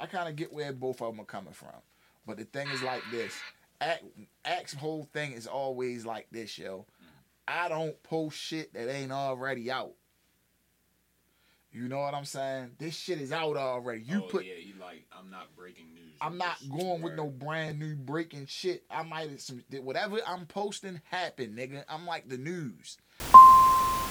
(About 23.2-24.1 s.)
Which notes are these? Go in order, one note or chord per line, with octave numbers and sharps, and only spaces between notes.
C6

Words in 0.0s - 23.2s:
I kind of get where both of them are coming from. But the thing is like this. Axe, whole thing is always like this, yo. I don't post shit that ain't already out. You know what I'm saying? This shit is out already. You oh, put yeah, he like I'm not breaking news. I'm not going with no brand new breaking shit. I might have some whatever I'm posting happened, nigga. I'm like the news.